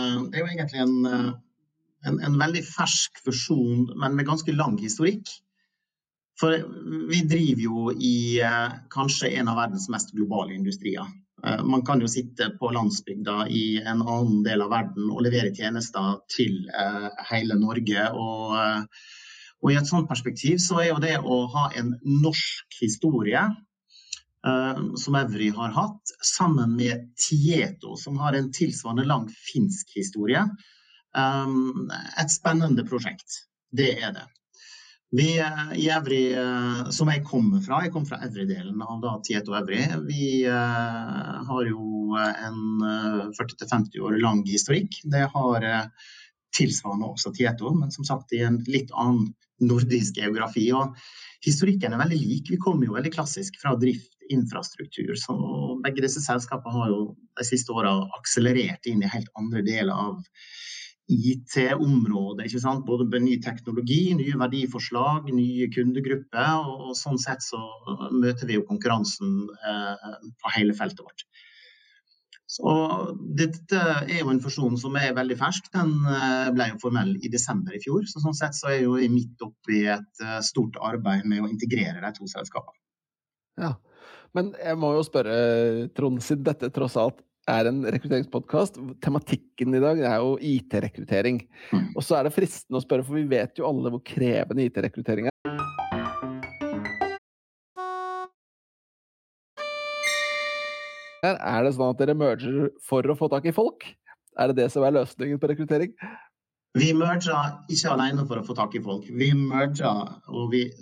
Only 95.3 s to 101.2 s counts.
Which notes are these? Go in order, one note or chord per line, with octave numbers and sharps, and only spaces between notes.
D3
D#6
G5
A#1
D6
C3
C#7
D4
G#2
B6
G4
F#4
D5
A#6 C7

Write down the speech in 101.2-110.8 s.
er. Er det sånn at dere merger for å få tak i folk? Er det det som er løsningen på rekruttering? Vi merger ikke alene for å få tak i folk. Vi merger, og vi